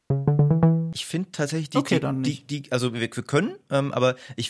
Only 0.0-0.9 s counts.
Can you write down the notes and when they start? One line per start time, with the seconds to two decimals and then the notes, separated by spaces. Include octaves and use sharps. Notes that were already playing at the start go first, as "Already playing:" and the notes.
0.10 C#3
0.28 D3
0.39 D3
0.51 E3
0.63 E3